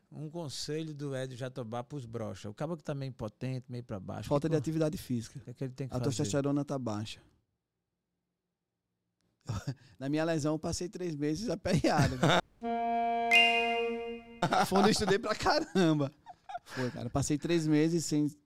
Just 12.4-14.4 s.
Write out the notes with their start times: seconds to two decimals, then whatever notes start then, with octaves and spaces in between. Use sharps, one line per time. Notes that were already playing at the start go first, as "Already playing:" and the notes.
12.63 A#3
13.31 C7 D#7 F7